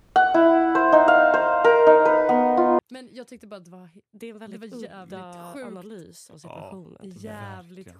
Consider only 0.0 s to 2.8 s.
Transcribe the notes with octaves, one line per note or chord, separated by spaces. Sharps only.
F#5
E4
C5
D#4
F5
C5
A#4
D#4
B4
B3
F4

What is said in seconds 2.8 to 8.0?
Men jag tyckte bara att det var, Det är en väldigt det var jävligt sjukt. analys av situationen. jävligt Verkligen.